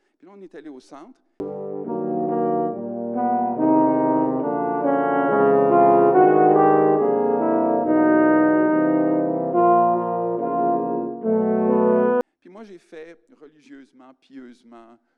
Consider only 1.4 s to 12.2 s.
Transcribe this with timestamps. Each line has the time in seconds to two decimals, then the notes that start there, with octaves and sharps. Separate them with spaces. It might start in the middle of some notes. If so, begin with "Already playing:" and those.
Already playing: G2 D3 G3
1.86 G2 D#3 F#3 A#3
2.29 A#3
2.72 A#2 G3 A#3
3.15 B3
3.57 E2 C3 D#3 D#4
4.42 F#2 D3 F3 A#3 D4
4.85 C#4
5.28 F2 C#3 E3 G#3
5.70 F4
6.12 G2 D#3 G#3 F#4
6.55 G4
6.98 F2 D3 G3 A#3 G#4
7.40 E4
7.83 E2 B2 F#3 A#3 D#4
8.68 C3 E3 G3 A#3
9.53 A#2 F3 A#3 F4
9.96 F4
10.38 E2 C#3 F3 A#3 F4
11.24 B2 F#3 A3
11.66 B3